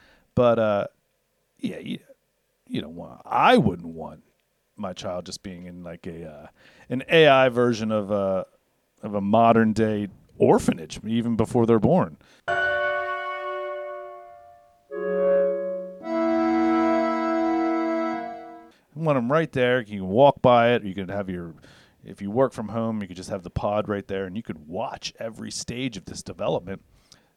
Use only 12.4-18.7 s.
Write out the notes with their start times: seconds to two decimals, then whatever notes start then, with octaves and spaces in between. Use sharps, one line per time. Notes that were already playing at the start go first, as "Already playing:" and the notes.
12.48 F#4 D5 F5 F#6
14.91 F#3 F4 F#4 G#4 C#5
16.02 A#3 E4 E5 F#5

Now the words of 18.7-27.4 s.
I want them right there. You can walk by it. You can have your, if you work from home, you could just have the pod right there, and you could watch every stage of this development.